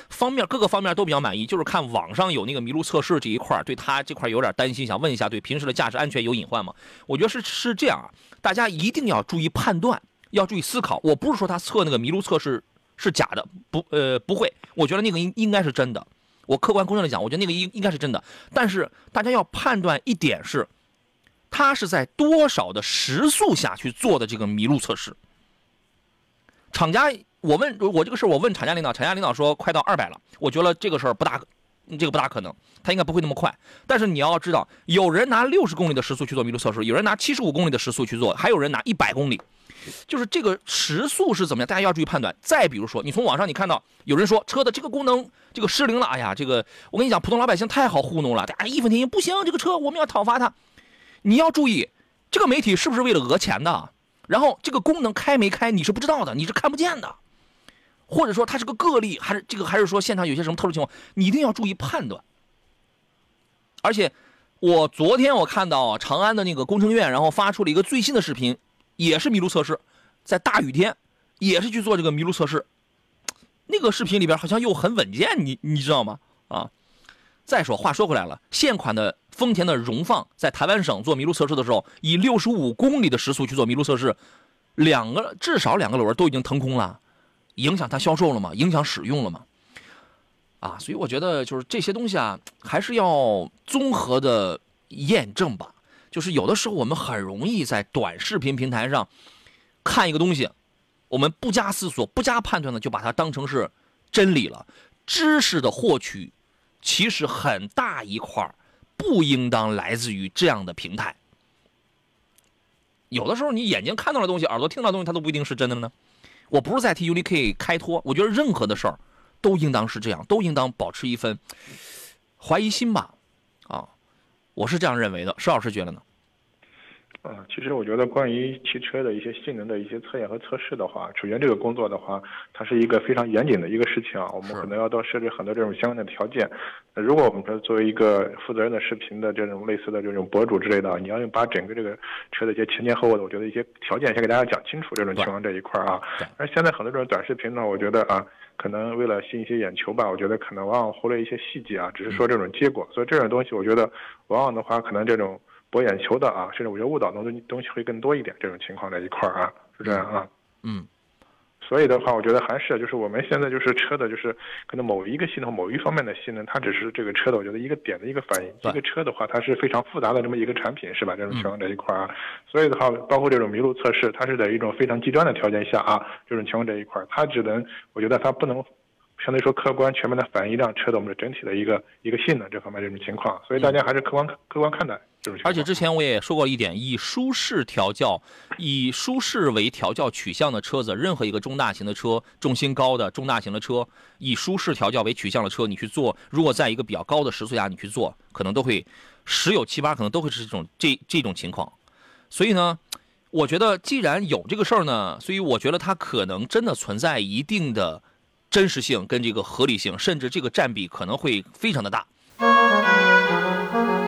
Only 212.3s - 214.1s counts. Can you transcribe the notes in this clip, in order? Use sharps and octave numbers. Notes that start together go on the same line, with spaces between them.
A#3 C#5
A#3
G#3
F#3 B4
F3 G#4
F#3
A#3 G#4
F#3